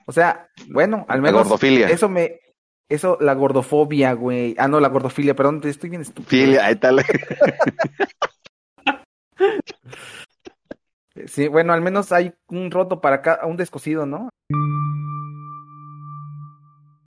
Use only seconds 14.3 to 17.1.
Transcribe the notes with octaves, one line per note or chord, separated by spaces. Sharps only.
D3 D6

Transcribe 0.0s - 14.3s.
O sea, bueno, al La menos gordofilia. eso me, Eso, la gordofobia, güey. Ah, no, la gordofilia, perdón, estoy bien estúpido. Filia, ahí tal. Sí, bueno, al menos hay un roto para cada, un descosido, ¿no?